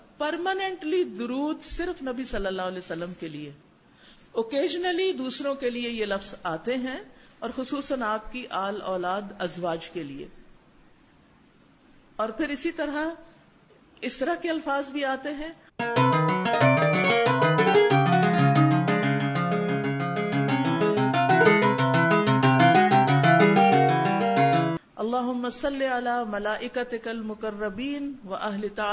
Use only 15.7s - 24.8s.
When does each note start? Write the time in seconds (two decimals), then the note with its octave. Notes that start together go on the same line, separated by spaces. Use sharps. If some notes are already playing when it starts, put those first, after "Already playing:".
15.79 A#3
15.96 C3 B4
16.12 D#3
16.28 F#3
16.45 A#3
16.53 D#5
16.60 C3 D5
16.77 D#3 D5
16.93 F#3 D5
17.04 C#5
17.10 A#3
17.26 C3 B4
17.42 D#3 B4
17.58 F#3 A4
17.67 G4
17.74 A#3 G#4
17.90 C#3 G4
18.06 F3
18.12 F#4
18.22 G#3
18.33 C#3 F4
18.55 C#3 D#4
18.71 F3
18.88 G#3 D4
19.03 C#3
19.20 C#3
19.35 F3
19.51 G#3
19.68 C#3
19.84 C#3
20.00 F3
20.16 G#3
20.32 C#3
20.48 C3 C#4
20.65 E3
20.81 G#3
20.97 C3
21.13 C3 F4
21.29 E3 F#4
21.40 A#4
21.45 G#3 A4
21.62 C3 B4
21.78 C3
21.94 E3
22.11 G#3
22.27 C3
22.43 C3 G4
22.59 E3 F4
22.74 G#3 F#4
22.91 C3 G4
23.07 C#3 F#4
23.23 E3 F4
23.39 G3 G#4
23.56 A#3 G4
23.72 C#3 F#4
23.88 E3
24.05 G3
24.20 A#3
24.36 C#3 F4
24.53 E3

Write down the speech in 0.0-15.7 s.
پرماننٹلی درود صرف نبی صلی اللہ علیہ وسلم کے لیے۔ اوکیجنلی دوسروں کے لیے یہ لفظ آتے ہیں اور خصوصاً آپ کی آل اولاد ازواج کے لیے۔ اور پھر اسی طرح اس طرح کے الفاظ بھی آتے ہیں۔